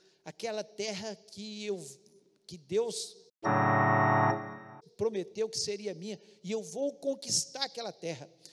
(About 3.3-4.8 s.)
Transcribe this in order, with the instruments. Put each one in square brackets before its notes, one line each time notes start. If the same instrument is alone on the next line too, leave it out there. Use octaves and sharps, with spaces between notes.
[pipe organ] A2 C#3 F#3 A3 D4 A#6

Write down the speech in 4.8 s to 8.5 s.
prometeu que seria minha, e eu vou conquistar aquela terra.